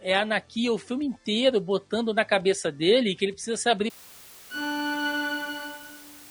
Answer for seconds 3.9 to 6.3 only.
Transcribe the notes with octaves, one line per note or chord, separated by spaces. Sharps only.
D4 F#6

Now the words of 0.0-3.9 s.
É a Nakia o filme inteiro botando na cabeça dele que ele precisa se abrir